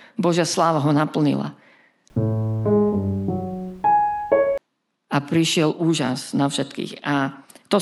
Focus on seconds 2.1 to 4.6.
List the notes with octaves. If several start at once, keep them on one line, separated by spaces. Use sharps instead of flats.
A2
G#3
G2
F#3
G#5
C#5